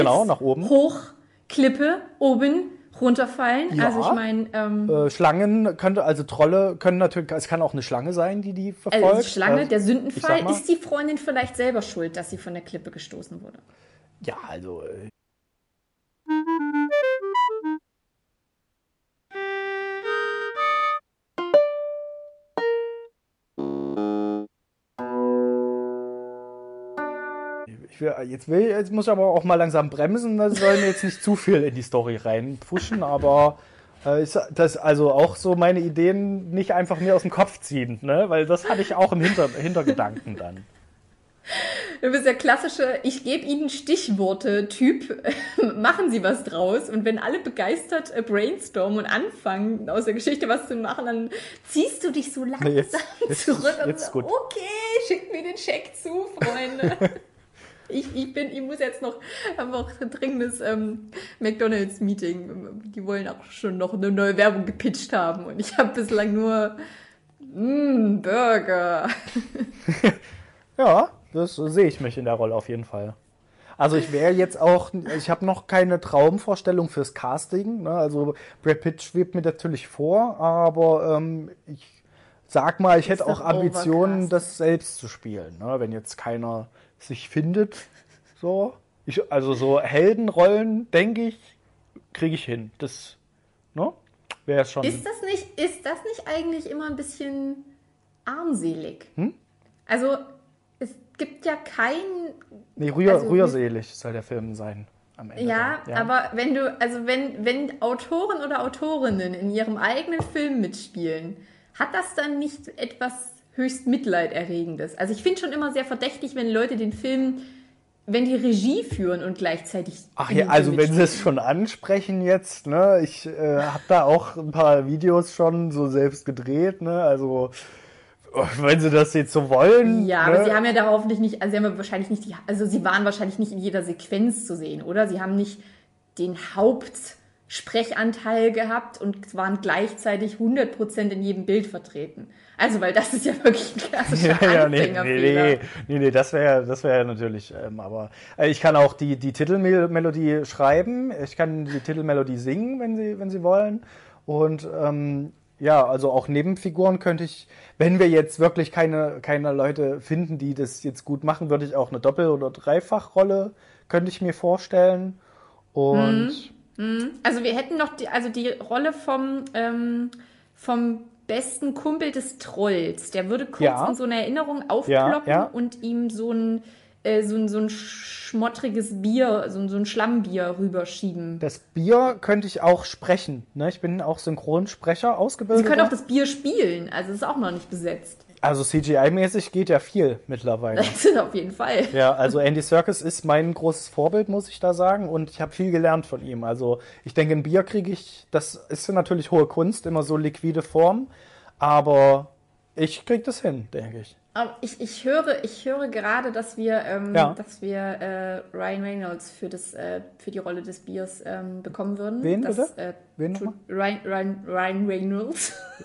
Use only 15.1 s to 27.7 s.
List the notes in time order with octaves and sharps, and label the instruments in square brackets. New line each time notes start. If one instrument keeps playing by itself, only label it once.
[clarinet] D#4
E4
D4
D4
D5
C5
G4
B5
A4
D#4
[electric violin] G4
[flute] G#4 [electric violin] A#4 G6
[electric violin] D5 C#7 [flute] D#6
[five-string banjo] F4
D5
A#4
[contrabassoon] C#2
G#2
[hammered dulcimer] B2
D4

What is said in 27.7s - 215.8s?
ich will, jetzt will, jetzt muss ich aber auch mal langsam bremsen. Das soll mir jetzt nicht zu viel in die Story reinpushen, aber äh, ist das also auch so meine Ideen nicht einfach mir aus dem Kopf ziehen, ne? Weil das hatte ich auch im Hinter Hintergedanken dann. Du bist der klassische, ich gebe Ihnen Stichworte-Typ, machen Sie was draus. Und wenn alle begeistert äh, brainstormen und anfangen, aus der Geschichte was zu machen, dann ziehst du dich so langsam jetzt- jetzt- zurück und jetzt so, okay, schickt mir den Scheck zu, Freunde. ich, ich bin, ich muss jetzt noch, haben auch ein dringendes ähm, McDonalds-Meeting. Die wollen auch schon noch eine neue Werbung gepitcht haben. Und ich habe bislang nur, mmm, Burger. Ja, das sehe ich mich in der Rolle auf jeden Fall. Also ich wäre jetzt auch, ich habe noch keine Traumvorstellung fürs Casting. Ne? Also Brad Pitt schwebt mir natürlich vor, aber ähm, ich sag mal, ich hätte auch Ambitionen, overcast. das selbst zu spielen. Ne? Wenn jetzt keiner sich findet, so. Ich, also so Heldenrollen, denke ich, kriege ich hin. Das, ne? Wäre schon. Ist das nicht, ist das nicht eigentlich immer ein bisschen armselig? Hm? Also, gibt ja kein, nee, rühr, also- rührselig soll der Film sein. Am Ende ja, dann. aber wenn du, also wenn, wenn Autoren oder Autorinnen in ihrem eigenen Film mitspielen, hat das dann nicht etwas höchst Mitleiderregendes? Also ich finde schon immer sehr verdächtig, wenn Leute den Film, wenn die Regie führen und gleichzeitig. Ach ja, also wenn Sie es schon ansprechen jetzt, ne, ich äh, habe da auch ein paar Videos schon so selbst gedreht, ne, also wenn Sie das jetzt so wollen. Ja, ne, aber sie haben ja da hoffentlich nicht, also sie haben ja wahrscheinlich nicht die, also sie waren wahrscheinlich nicht in jeder Sequenz zu sehen, oder? Sie haben nicht den Hauptsprechanteil gehabt und waren gleichzeitig 100% in jedem Bild vertreten. Also, weil das ist ja wirklich ein klassischer ja, ja, nee, nee, Anfängerfehler. nee, nee, nee, das wäre das wäre natürlich, ähm, aber äh, ich kann auch die, die Titelmelodie schreiben, ich kann die Titelmelodie singen, wenn Sie, wenn Sie wollen. Und ähm, ja, also auch Nebenfiguren könnte ich, wenn wir jetzt wirklich keine, keine Leute finden, die das jetzt gut machen, würde ich auch eine Doppel- oder Dreifachrolle, könnte ich mir vorstellen. Und Also wir hätten noch die, also die Rolle vom, ähm, vom besten Kumpel des Trolls. Der würde kurz Ja. in so eine Erinnerung aufploppen ja. und ihm so ein, äh, so ein, so ein schmottriges Bier, so ein, so ein Schlammbier rüberschieben. das Bier könnte ich auch sprechen. Ne? Ich bin auch Synchronsprecher Sie ausgebildet. können auch das Bier spielen, also ist auch noch nicht besetzt. Also CGI-mäßig geht ja viel mittlerweile. Das ist auf jeden Fall. Ja, also Andy Serkis ist mein großes Vorbild, muss ich da sagen, und ich habe viel gelernt von ihm. Also ich denke, ein Bier kriege ich, das ist natürlich hohe Kunst, immer so liquide Form, aber ich krieg das hin, denke ich. Aber ich, ich höre, ich höre gerade, dass wir, ähm, Ja. dass wir äh, Ryan Reynolds für das, äh, für die Rolle des Biers ähm, bekommen würden. Wen das, bitte? Äh, Wen nochmal? Ryan, Ryan, Ryan Reynolds.